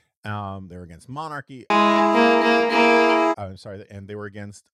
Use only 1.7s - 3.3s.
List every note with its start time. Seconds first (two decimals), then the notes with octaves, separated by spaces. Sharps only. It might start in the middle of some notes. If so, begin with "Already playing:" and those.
Already playing: G#3 E4 G#4
2.14 A#3
2.42 A#3
2.70 A#3 E4 G#4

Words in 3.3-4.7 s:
uh, I'm sorry and they were against